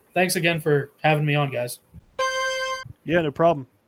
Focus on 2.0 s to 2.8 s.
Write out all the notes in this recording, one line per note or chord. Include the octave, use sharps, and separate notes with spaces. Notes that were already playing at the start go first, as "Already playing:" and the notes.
C5 C6 G6